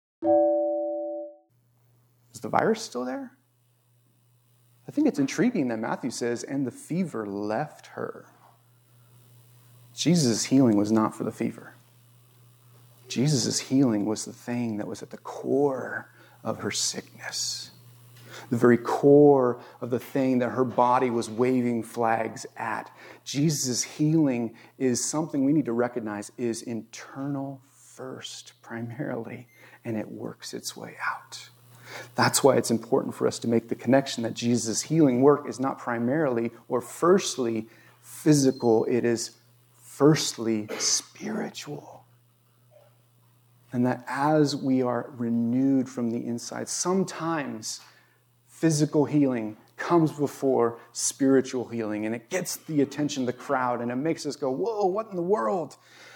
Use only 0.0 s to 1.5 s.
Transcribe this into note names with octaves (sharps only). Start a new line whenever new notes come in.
E4 D5 F#5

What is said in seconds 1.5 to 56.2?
Is the virus still there? I think it's intriguing that Matthew says, and the fever left her. Jesus' healing was not for the fever. Jesus' healing was the thing that was at the core of her sickness, the very core of the thing that her body was waving flags at. Jesus' healing is something we need to recognize is internal first, primarily, and it works its way out. That's why it's important for us to make the connection that Jesus' healing work is not primarily or firstly physical, it is firstly spiritual. And that as we are renewed from the inside, sometimes physical healing comes before spiritual healing, and it gets the attention of the crowd, and it makes us go, Whoa, what in the world?